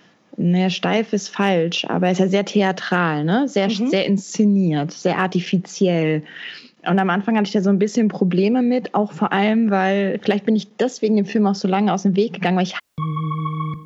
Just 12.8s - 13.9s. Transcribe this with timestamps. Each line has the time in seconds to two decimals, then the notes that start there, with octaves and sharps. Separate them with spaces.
12.98 D#3 C#6